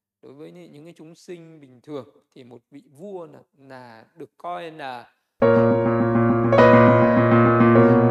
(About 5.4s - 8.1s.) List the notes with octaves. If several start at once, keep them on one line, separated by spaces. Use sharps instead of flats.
A#2 A#4 C#5
A#2
A#2
A#2
A#2
A#2
A#2
A#2
C#5
A#2 B4 D#5
A#2
A#2
A#2
A#2
A#2
A#2
A#2
B2 A#4 C#5
B2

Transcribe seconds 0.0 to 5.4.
đối với những cái chúng sinh bình thường thì một vị vua là, là được coi là